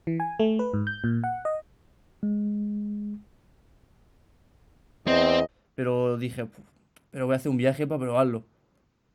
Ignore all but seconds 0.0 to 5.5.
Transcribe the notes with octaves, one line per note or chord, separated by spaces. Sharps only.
E3
G#5
A3
B4
G#2
G6
A#2
F#5
D#5
G#3
E2 C4 D#5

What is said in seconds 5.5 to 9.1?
Pero dije, "Puf, pero voy a hacer un viaje para probarlo.